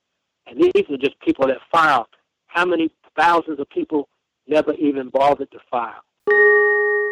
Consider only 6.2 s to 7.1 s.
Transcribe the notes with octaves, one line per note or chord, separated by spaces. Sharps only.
G#4 A#6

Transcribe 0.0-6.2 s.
And these are just people that filed. How many thousands of people never even bothered to file?